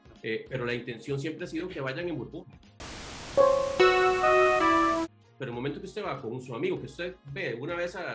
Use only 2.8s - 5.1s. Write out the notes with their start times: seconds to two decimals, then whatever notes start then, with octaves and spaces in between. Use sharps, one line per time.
3.37 C5 C#5
3.80 F#4 B4 E6
4.23 D#5
4.60 E4 D5